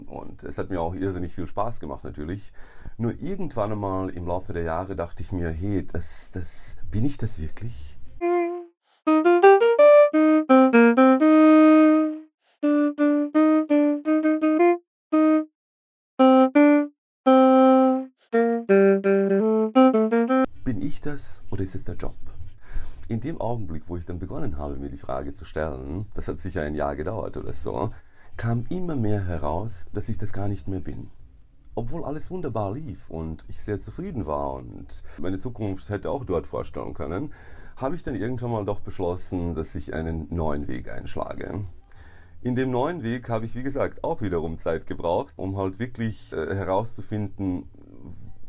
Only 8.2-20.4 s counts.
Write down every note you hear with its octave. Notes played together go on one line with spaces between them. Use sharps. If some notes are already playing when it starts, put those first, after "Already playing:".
Already playing: F4
D#4
F4
G4
A#4
D5
D#4
C4
A#3
C4
D#4
D4
D4
D#4
D4
D#4
D#4
D#4
F4
D#4
C4
D4
C4
A#3
G3
G3
G3
A3
C4
A3
A#3
C4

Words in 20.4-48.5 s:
Bin ich das oder ist es der Job? In dem Augenblick, wo ich dann begonnen habe, mir die Frage zu stellen, das hat sicher ein Jahr gedauert oder so, kam immer mehr heraus, dass ich das gar nicht mehr bin obwohl alles wunderbar lief und ich sehr zufrieden war und meine Zukunft hätte auch dort vorstellen können, habe ich dann irgendwann mal doch beschlossen, dass ich einen neuen Weg einschlage. In dem neuen Weg habe ich, wie gesagt, auch wiederum Zeit gebraucht, um halt wirklich äh, herauszufinden,